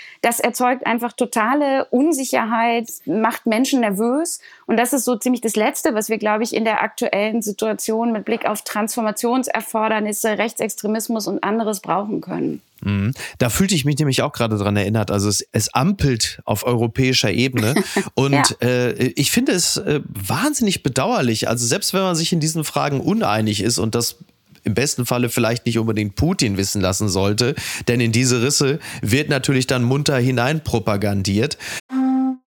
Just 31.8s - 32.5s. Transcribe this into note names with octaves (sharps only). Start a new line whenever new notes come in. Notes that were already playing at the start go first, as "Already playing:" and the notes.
C4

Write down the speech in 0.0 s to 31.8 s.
Das erzeugt einfach totale Unsicherheit, macht Menschen nervös. Und das ist so ziemlich das Letzte, was wir, glaube ich, in der aktuellen Situation mit Blick auf Transformationserfordernisse, Rechtsextremismus und anderes brauchen können. Mhm. Da fühlte ich mich nämlich auch gerade dran erinnert. Also es, es ampelt auf europäischer Ebene. Und ja. äh, ich finde es äh, wahnsinnig bedauerlich. Also selbst wenn man sich in diesen Fragen uneinig ist und das im besten Falle vielleicht nicht unbedingt Putin wissen lassen sollte, denn in diese Risse wird natürlich dann munter hinein propagandiert.